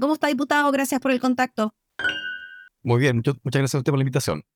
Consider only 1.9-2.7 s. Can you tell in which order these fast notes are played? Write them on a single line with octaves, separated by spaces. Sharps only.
G6 F#6 F7